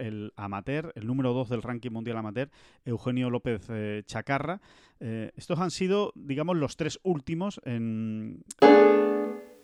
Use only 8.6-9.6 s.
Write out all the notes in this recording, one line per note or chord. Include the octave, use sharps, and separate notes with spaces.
A3 B3 D4 G#4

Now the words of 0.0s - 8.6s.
el amateur, el número 2 del ranking mundial amateur, Eugenio López eh, Chacarra. Eh, estos han sido, digamos, los tres últimos en,